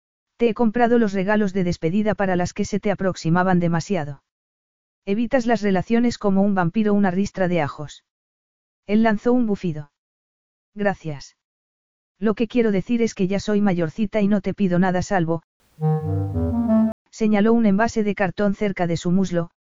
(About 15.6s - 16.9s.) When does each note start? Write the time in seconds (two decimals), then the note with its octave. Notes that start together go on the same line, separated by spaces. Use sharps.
15.80 D#3
16.03 G2
16.31 E2
16.52 A#3
16.68 A3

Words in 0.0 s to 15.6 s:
Te he comprado los regalos de despedida para las que se te aproximaban demasiado. Evitas las relaciones como un vampiro una ristra de ajos. Él lanzó un bufido. Gracias. Lo que quiero decir es que ya soy mayorcita y no te pido nada salvo,